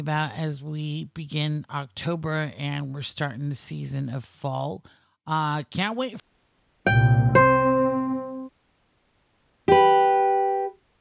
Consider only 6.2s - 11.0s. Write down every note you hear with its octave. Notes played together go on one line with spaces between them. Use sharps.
C2 A#2 G5
C4 C5
G4 B4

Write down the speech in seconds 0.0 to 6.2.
about as we begin October and we're starting the season of fall. Uh, can't wait